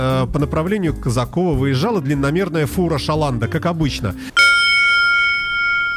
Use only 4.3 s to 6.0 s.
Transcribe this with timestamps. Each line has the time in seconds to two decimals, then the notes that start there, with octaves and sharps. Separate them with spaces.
4.37 F6 C#7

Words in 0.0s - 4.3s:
по направлению к Казакова выезжала длинномерная фура Шаланда, как обычно.